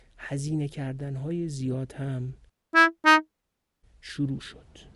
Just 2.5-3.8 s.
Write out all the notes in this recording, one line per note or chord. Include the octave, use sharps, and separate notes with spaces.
E4
D#4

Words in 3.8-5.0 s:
شروع شد.